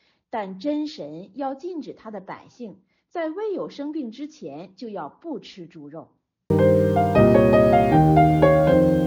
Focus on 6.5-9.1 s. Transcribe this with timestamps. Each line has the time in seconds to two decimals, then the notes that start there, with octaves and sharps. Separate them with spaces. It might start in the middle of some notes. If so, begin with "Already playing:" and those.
Already playing: G2 D#3 A#4
6.59 C5
6.96 F5
7.15 C2 A#2 D#5
7.34 C#5
7.53 D#5
7.72 F5
7.91 D#2 D#3 G5
8.16 F5
8.42 C#5
8.67 F2 D#3 C5